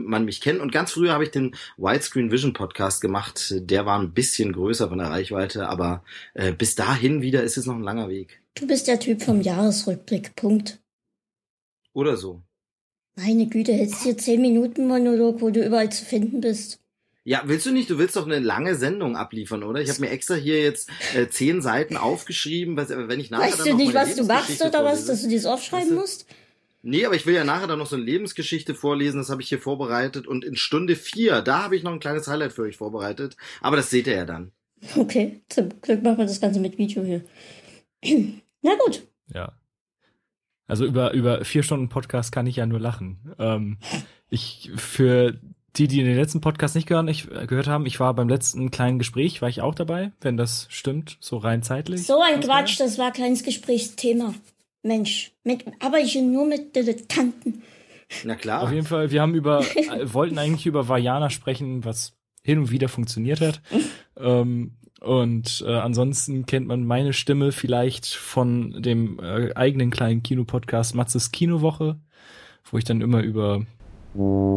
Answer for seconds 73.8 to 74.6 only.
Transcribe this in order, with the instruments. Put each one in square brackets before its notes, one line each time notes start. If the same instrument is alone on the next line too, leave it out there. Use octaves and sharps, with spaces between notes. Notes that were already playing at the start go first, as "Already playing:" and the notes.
[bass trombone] G2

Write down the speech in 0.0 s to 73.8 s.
man mich kennen. Und ganz früher habe ich den Widescreen Vision Podcast gemacht. Der war ein bisschen größer von der Reichweite, aber äh, bis dahin wieder ist es noch ein langer Weg. Du bist der Typ vom Jahresrückblick. Punkt. Oder so. Meine Güte, hättest hier zehn Minuten Monolog, wo du überall zu finden bist. Ja, willst du nicht? Du willst doch eine lange Sendung abliefern, oder? Ich habe mir extra hier jetzt äh, zehn Seiten aufgeschrieben, was, wenn ich nachher Weißt dann du nicht, was du machst Lebensgeschichte oder was, dass du dies aufschreiben Weißt du- musst? Nee, aber ich will ja nachher dann noch so eine Lebensgeschichte vorlesen, das habe ich hier vorbereitet. Und in Stunde vier, da habe ich noch ein kleines Highlight für euch vorbereitet. Aber das seht ihr ja dann. Okay, zum Glück machen wir das Ganze mit Video hier. Na gut. Ja. Also über, über vier Stunden Podcast kann ich ja nur lachen. Ähm, ich, für die, die den letzten Podcast nicht gehört, ich, gehört haben, ich war beim letzten kleinen Gespräch, war ich auch dabei, wenn das stimmt, so rein zeitlich. So ein Quatsch, das war kleines Gesprächsthema. Mensch, mit, aber ich nur mit Dilettanten. Na klar. Auf jeden Fall, wir haben über, äh, wollten eigentlich über Vajana sprechen, was hin und wieder funktioniert hat. ähm, und äh, ansonsten kennt man meine Stimme vielleicht von dem äh, eigenen kleinen Kinopodcast Matzes Kinowoche, wo ich dann immer über